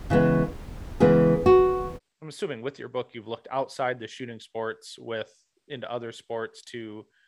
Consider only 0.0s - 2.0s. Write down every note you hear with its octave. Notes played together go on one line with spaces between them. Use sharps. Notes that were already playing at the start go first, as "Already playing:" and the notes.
C#3 E3 G#3 B3
C#3 E3 G#3 B3 G#4
F#4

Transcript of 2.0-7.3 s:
I'm assuming with your book, you've looked outside the shooting sports with into other sports to